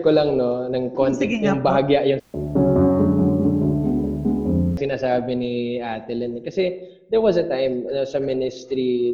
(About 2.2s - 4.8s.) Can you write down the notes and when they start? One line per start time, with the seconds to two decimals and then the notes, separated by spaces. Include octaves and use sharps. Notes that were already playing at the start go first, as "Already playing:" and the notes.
2.34 D2
2.55 C#3 F#3 C#4
2.76 F#2
2.97 D3 G#3
3.18 F#2
3.39 D3 G#3
3.61 D2
3.82 D3 G#3 B3
4.04 D2
4.25 D3 G#3 B3
4.45 F2